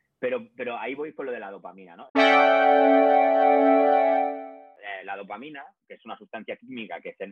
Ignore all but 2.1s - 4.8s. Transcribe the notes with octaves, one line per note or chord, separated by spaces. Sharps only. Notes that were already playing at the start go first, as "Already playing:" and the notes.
C#4 A4 D5 E5 F#5 G5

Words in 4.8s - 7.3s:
Eh, la dopamina, que es una sustancia química que